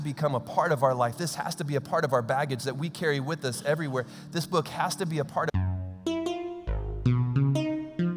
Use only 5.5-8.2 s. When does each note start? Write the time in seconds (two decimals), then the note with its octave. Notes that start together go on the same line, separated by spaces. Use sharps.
5.54 F#2
6.06 E4
6.26 F4
6.67 G#1
7.06 B2
7.36 C#3
7.55 D#4
7.99 F3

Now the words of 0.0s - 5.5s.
become a part of our life. This has to be a part of our baggage that we carry with us everywhere. This book has to be a part